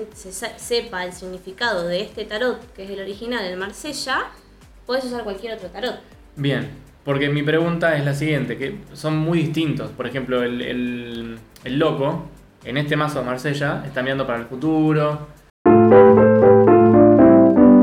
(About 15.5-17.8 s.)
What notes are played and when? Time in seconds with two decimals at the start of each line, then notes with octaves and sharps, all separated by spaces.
15.66 A2 F4 A4
15.91 G4 B4
16.05 A2
16.17 A4 C5
16.42 A2 G4 B4
16.67 F4 A4
16.80 A2
16.93 D4 F4
17.18 G3 C4 E4
17.56 G3 B3 D4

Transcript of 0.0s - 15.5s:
se sepa el significado de este tarot, que es el original, el Marsella, puedes usar cualquier otro tarot. Bien, porque mi pregunta es la siguiente, que son muy distintos. Por ejemplo, el, el- el loco, en este mazo de Marsella, está mirando para el futuro.